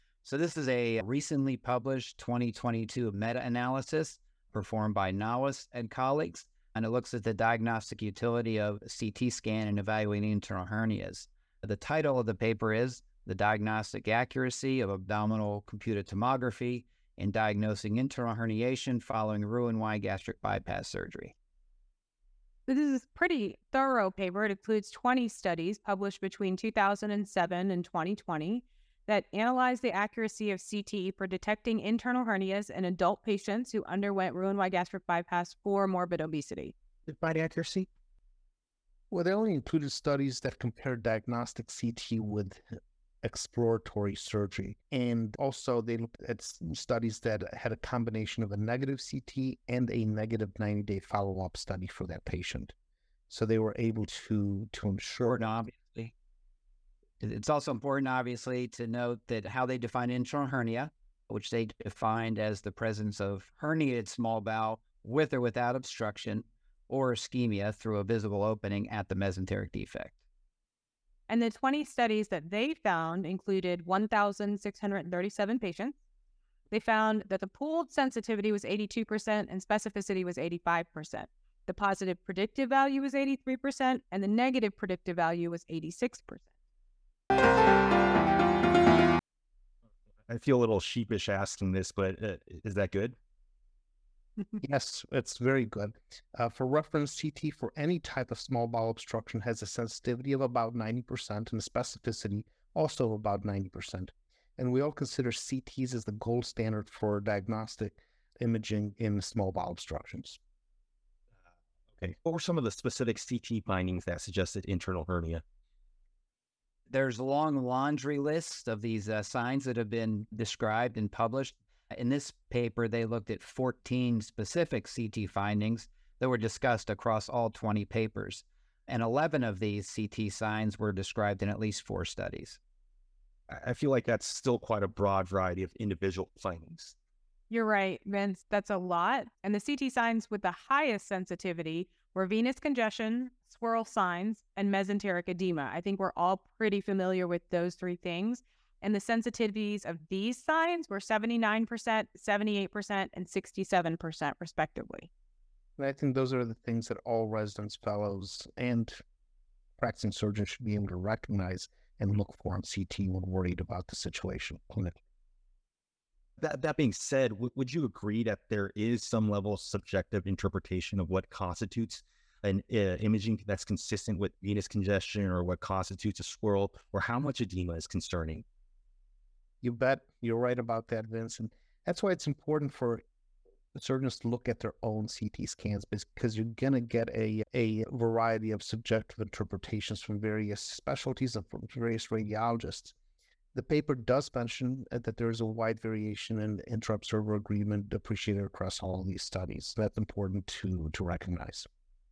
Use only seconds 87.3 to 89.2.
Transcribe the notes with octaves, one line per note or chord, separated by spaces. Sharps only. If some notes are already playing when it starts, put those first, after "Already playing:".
Already playing: C2 G4
C5
C2 A#4
A4
G3 G4
G3 F4
E2 E4
G4
G3 F4
E2 F4
F4
E2 E4
F4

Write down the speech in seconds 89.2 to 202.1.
I feel a little sheepish asking this, but uh, is that good? yes, it's very good. Uh, for reference, CT for any type of small bowel obstruction has a sensitivity of about 90% and a specificity also about 90%. And we all consider CTs as the gold standard for diagnostic imaging in small bowel obstructions. Okay. What were some of the specific CT findings that suggested internal hernia? There's a long laundry list of these uh, signs that have been described and published. In this paper, they looked at 14 specific CT findings that were discussed across all 20 papers. And 11 of these CT signs were described in at least four studies. I feel like that's still quite a broad variety of individual findings. You're right, Vince. That's a lot. And the CT signs with the highest sensitivity were venous congestion, swirl signs, and mesenteric edema. I think we're all pretty familiar with those three things. And the sensitivities of these signs were 79%, 78%, and 67%, respectively. I think those are the things that all residents, fellows, and practicing surgeons should be able to recognize and look for on CT when worried about the situation clinically. That, that being said, w- would you agree that there is some level of subjective interpretation of what constitutes an uh, imaging that's consistent with venous congestion or what constitutes a swirl or how much edema is concerning? You bet. You're right about that, Vincent. That's why it's important for surgeons to look at their own CT scans because you're going to get a, a variety of subjective interpretations from various specialties and from various radiologists. The paper does mention that there is a wide variation in intra-observer agreement appreciated across all these studies. That's important to, to recognize.